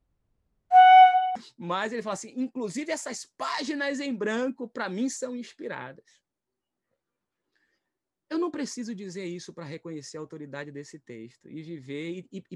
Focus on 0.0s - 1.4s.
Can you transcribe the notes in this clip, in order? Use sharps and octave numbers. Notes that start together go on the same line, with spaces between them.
F#5